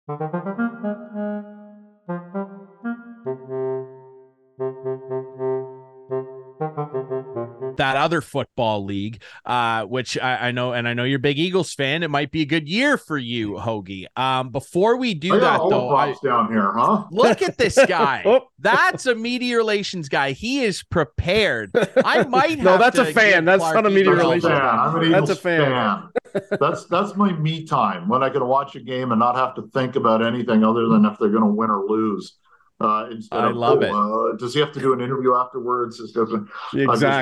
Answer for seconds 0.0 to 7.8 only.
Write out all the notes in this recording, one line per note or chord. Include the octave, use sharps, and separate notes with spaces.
D3
D#3
F3
G3
A#3
G#3
G#3
F3
G3
A#3
C3
C3
C3
C3
C3
C3
C3
D#3
D3
C3
C3
A#2
C3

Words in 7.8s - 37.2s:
that other football league, uh, which I, I, know, and I know you're a big Eagles fan. It might be a good year for you, Hoagie. Um, before we do I that, though, I, down here, huh? Look at this guy. oh. That's a media relations guy. He is prepared. I might no. That's a fan. That's Clark not a media relations. Fan. that's a fan. fan. that's that's my me time when I can watch a game and not have to think about anything other than if they're going to win or lose. Uh, instead I of, love it. Uh, does he have to do an interview afterwards? It doesn't. Exactly. I,